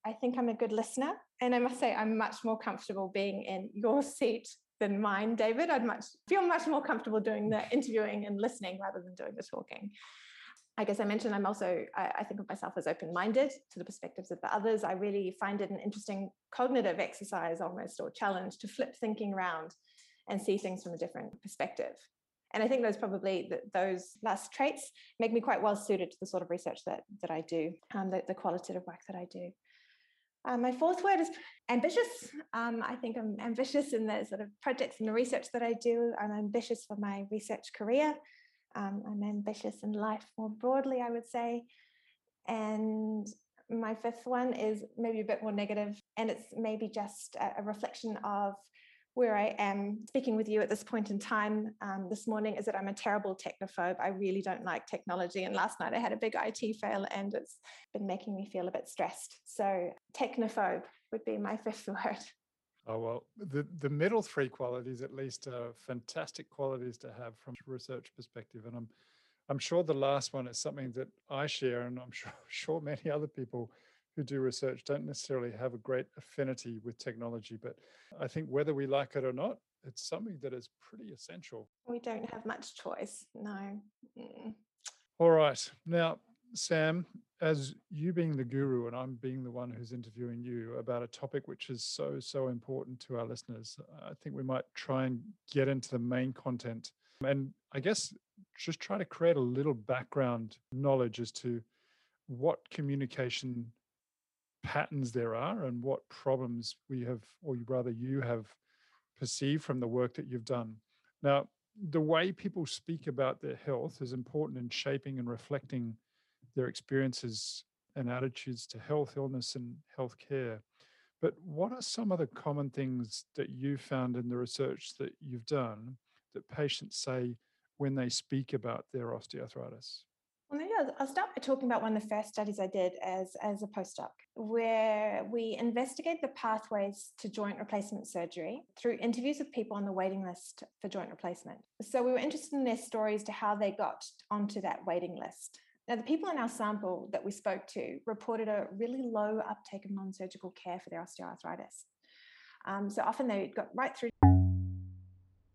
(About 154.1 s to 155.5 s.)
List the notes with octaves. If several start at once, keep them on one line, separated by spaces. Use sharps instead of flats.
F#2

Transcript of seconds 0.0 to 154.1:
I think I'm a good listener, and I must say I'm much more comfortable being in your seat than mine, David. I'd much feel much more comfortable doing the interviewing and listening rather than doing the talking. I guess I mentioned I'm also I, I think of myself as open-minded to the perspectives of the others. I really find it an interesting cognitive exercise almost or challenge to flip thinking around and see things from a different perspective. And I think those probably those last traits make me quite well suited to the sort of research that that I do, um, the, the qualitative work that I do. Uh, my fourth word is ambitious. Um, I think I'm ambitious in the sort of projects and the research that I do. I'm ambitious for my research career. Um, I'm ambitious in life more broadly, I would say. And my fifth one is maybe a bit more negative, and it's maybe just a, a reflection of where I am speaking with you at this point in time um, this morning is that I'm a terrible technophobe. I really don't like technology. And last night I had a big IT fail and it's been making me feel a bit stressed. So, technophobe would be my fifth word. Oh, well, the, the middle three qualities, at least, are fantastic qualities to have from a research perspective. And I'm, I'm sure the last one is something that I share, and I'm sure, sure many other people who do research don't necessarily have a great affinity with technology, but I think whether we like it or not, it's something that is pretty essential. We don't have much choice, no. Mm. All right. Now, Sam, as you being the guru and I'm being the one who's interviewing you about a topic which is so, so important to our listeners, I think we might try and get into the main content. And I guess just try to create a little background knowledge as to what communication patterns there are and what problems we have, or rather you have perceived from the work that you've done. Now, the way people speak about their health is important in shaping and reflecting their experiences and attitudes to health, illness, and healthcare. But what are some of the common things that you found in the research that you've done that patients say when they speak about their osteoarthritis? Well, maybe I'll, start by talking about one of the first studies I did as, as a postdoc, where we investigated the pathways to joint replacement surgery through interviews with people on the waiting list for joint replacement. So we were interested in their stories to how they got onto that waiting list. Now, the people in our sample that we spoke to reported a really low uptake of non surgical care for their osteoarthritis. Um, so often they got right through